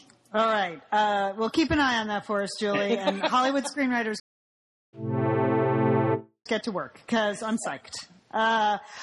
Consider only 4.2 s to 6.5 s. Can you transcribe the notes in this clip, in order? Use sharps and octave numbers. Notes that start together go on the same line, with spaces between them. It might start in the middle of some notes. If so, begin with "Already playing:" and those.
A2 C3 A3